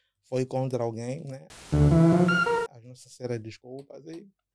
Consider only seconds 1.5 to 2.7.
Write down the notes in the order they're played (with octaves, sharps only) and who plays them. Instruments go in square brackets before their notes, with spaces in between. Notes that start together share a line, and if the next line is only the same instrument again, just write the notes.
[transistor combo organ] D2
E3
F3
F6
A#4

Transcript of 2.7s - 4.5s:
As nossas sinceras desculpas e